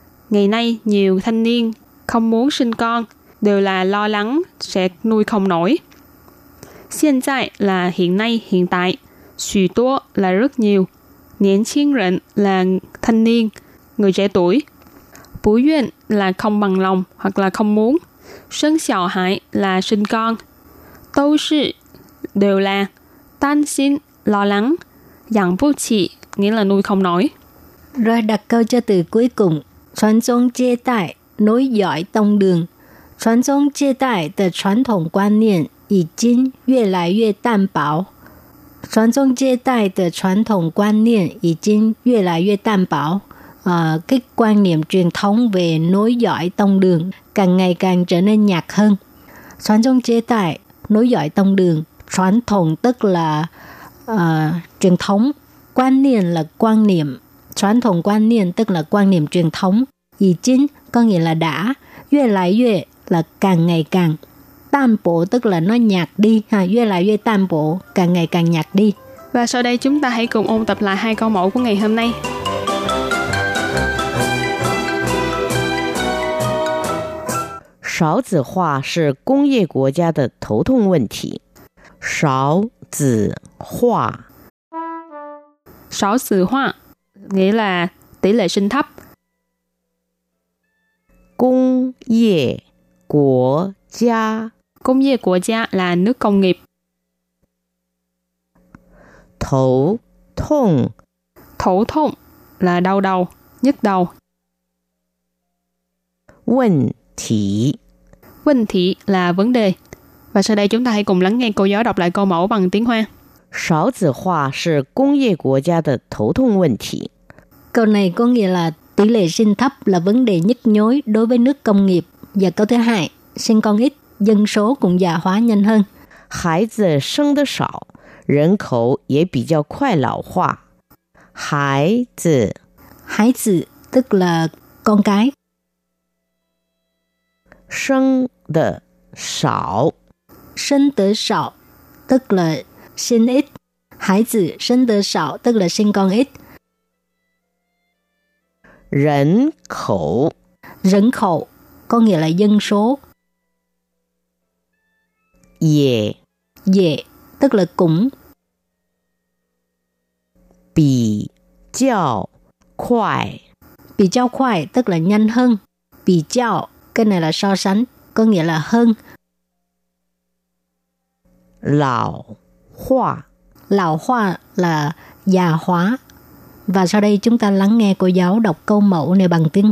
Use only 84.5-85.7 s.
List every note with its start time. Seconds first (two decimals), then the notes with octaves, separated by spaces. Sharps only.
84.73 E4
85.10 D4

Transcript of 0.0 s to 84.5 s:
ngày nay nhiều thanh niên không muốn sinh con đều là lo lắng sẽ nuôi không nổi. Hiện tại là hiện nay, hiện tại. Xù tố là rất nhiều. Niên轻人 là thanh niên, người trẻ tuổi. Bú nguyện là không bằng lòng hoặc là không muốn. Sinh xào hải là sinh con. Đâu sư đều là tan xin, lo lắng. 养不起nghĩa là nuôi không nổi. Rồi đặt câu cho từ cuối cùng. Truyền 宗接代 nối dõi tông đường. Truyền 宗接代的传统观念 已经越来越淡薄。传宗接代的传统观念已经越来越淡薄. À, cái quan niệm truyền thống về nối dõi tông đường càng ngày càng trở nên nhạt hơn. Truyền thống chế tại nối dõi tông đường, truyền thống tức là uh, truyền thống, quan niệm là quan niệm, truyền thống quan niệm tức là quan niệm truyền thống. Ý chính có nghĩa là đã, yue lại yue là càng ngày càng tam bộ tức là nó nhạt đi ha,越来越 tam bộ càng ngày càng nhạt đi. Và sau đây chúng ta hãy cùng ôn tập lại hai câu mẫu của ngày hôm nay. 少子化是工业国家的头痛问题。少子化，